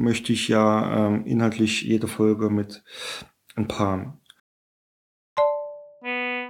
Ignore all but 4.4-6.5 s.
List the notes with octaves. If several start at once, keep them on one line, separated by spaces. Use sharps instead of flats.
D5 A5 C6
B3